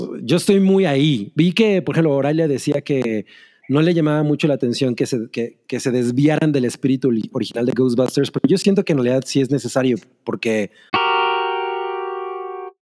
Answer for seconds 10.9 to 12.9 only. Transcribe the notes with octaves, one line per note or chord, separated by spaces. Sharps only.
F#4 G4 A#4